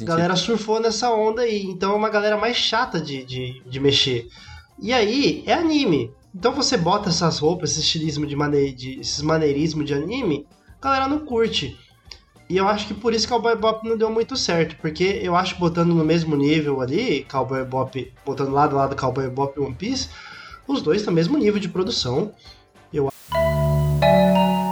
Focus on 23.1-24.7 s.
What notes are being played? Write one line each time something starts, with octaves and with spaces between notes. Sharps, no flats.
D2 E5 B5
F#3 D5 E5 G#5
A#5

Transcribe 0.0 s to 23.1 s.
sentido. A galera surfou nessa onda aí, então é uma galera mais chata de, de, de mexer. E aí, é anime. Então você bota essas roupas, esse estilismo de, mane de esses maneirismo de anime, a galera não curte. E eu acho que por isso Cowboy Bop não deu muito certo, porque eu acho que botando no mesmo nível ali, Cowboy Bop, botando lado a lado Cowboy Bop e One Piece, os dois estão no mesmo nível de produção. Eu